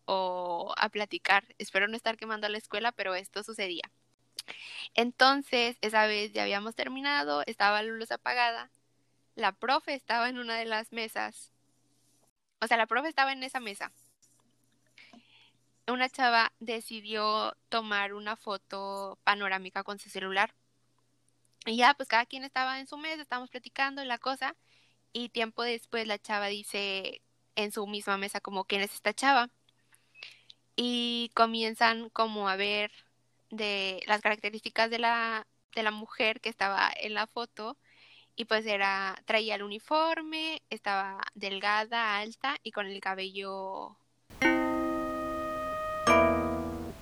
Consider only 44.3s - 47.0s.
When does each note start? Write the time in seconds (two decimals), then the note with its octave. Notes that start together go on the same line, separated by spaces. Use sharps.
44.42 C4 E4 D#5 C7
46.07 E2 E3 A#3 D5 E5 B5 D6 D7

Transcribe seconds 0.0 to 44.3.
o a platicar. Espero no estar quemando a la escuela, pero esto sucedía. Entonces, esa vez ya habíamos terminado, estaba la luz apagada, la profe estaba en una de las mesas, o sea, la profe estaba en esa mesa. Una chava decidió tomar una foto panorámica con su celular. Y ya, pues cada quien estaba en su mesa, estábamos platicando la cosa. Y tiempo después la chava dice en su misma mesa como, ¿quién es esta chava? Y comienzan como a ver de las características de la, de la mujer que estaba en la foto y pues era, traía el uniforme, estaba delgada, alta y con el cabello